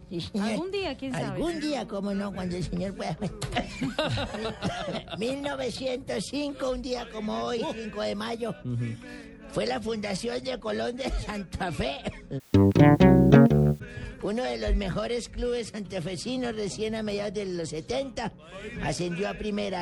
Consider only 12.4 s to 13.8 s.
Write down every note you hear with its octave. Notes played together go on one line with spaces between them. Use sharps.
G2
A1 D3
C2 F#3
C#3 A3 A#3
D2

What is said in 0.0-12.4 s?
sí. Algún día, quién sabe. Algún día, cómo no, cuando el señor pueda. 1905, un día como hoy, 5 de mayo, fue la fundación de Colón de Santa Fe,